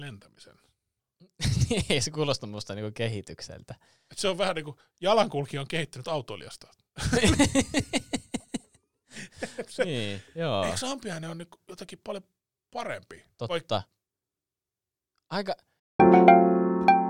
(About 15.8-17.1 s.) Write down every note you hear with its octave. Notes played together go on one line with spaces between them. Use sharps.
F#3 A3 C4 F4 G5
F#5
F5 G5
G5